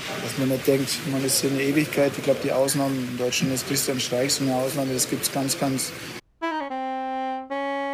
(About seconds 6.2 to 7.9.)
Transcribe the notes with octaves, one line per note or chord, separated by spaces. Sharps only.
E4
D#4
C#4
C4
C#4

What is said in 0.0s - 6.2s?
dass man nicht denkt, man ist hier eine Ewigkeit. Ich glaube, die Ausnahmen, in Deutschland ist Christian Streich so eine Ausnahme, das gibt es ganz, ganz